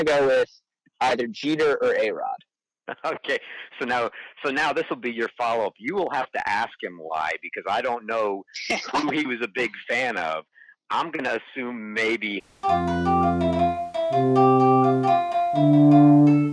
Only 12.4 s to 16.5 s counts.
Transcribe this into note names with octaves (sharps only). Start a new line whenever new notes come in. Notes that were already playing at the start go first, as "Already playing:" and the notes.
G4
F2 F4
B4
G4
F4
E4
E4
F4
E4
C3 F4
G4
G4
F4
G4
F4
F4
D3 E4
E4
F4
A4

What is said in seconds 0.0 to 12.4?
to go with either Jeter or A Rod. Okay, so now, so now this will be your follow up. You will have to ask him why, because I don't know who he was a big fan of. I'm going to assume maybe